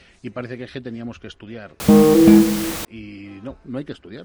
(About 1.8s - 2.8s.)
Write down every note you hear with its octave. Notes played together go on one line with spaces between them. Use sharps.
D#3 G#3
E3
G#3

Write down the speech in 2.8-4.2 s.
Y no, no hay que estudiar.